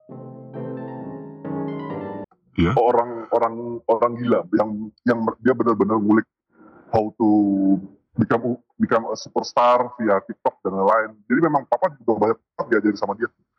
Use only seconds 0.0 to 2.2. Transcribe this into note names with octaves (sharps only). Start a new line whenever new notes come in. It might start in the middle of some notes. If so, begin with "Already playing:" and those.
Already playing: D#5
C3 E3 A3 C4
C3 E3 A3 C4 G5
A5
A#5
F#2 D#3 G#3 C#4
F#2 D#3 G#3 C#4 A5
C6
B5
G#2 E3 G3 A#3 D4 A#5
A5